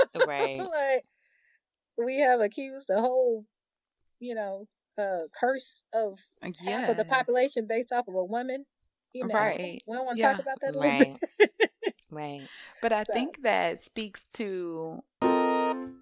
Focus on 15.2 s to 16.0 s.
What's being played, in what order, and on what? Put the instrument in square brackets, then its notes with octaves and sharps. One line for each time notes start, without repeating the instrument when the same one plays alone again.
[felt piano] C4 F4 A4 [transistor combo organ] A#4 D#5